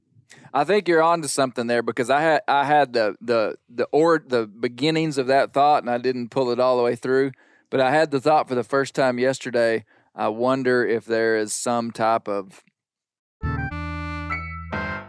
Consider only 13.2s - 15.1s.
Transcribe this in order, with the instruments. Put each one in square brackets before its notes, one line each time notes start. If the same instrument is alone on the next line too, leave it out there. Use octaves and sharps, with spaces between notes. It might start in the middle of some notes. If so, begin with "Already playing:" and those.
[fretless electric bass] D#2 A#2 C#3 [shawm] A4
[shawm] G5
[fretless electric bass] E2 [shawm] D4
[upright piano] E6 B6 C#7
[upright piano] G1 G2 [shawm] C5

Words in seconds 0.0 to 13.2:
I think you're onto something there because I had I had the the the or the beginnings of that thought and I didn't pull it all the way through. But I had the thought for the first time yesterday. I wonder if there is some type of